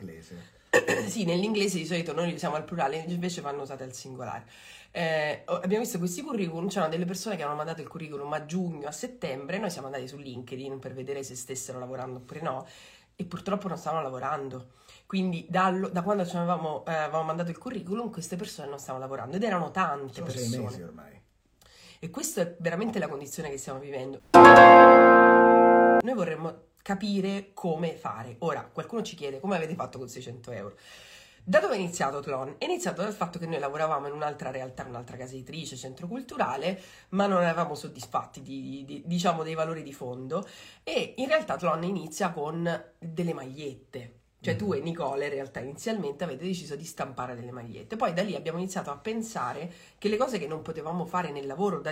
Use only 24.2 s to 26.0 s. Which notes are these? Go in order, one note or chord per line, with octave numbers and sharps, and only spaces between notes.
A#2 F3 C4 F4 C5
C#5
C5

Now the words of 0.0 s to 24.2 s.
all'inglese. Sì, nell'inglese di solito noi li usiamo al plurale, invece vanno usate al singolare. Eh, abbiamo visto questi curriculum, c'erano delle persone che hanno mandato il curriculum a giugno, a settembre, noi siamo andati su LinkedIn per vedere se stessero lavorando oppure no, e purtroppo non stavano lavorando. Quindi dallo- da quando ci avevamo, eh, avevamo mandato il curriculum, queste persone non stavano lavorando ed erano tante Sono sei persone. mesi ormai. E questa è veramente la condizione che stiamo vivendo.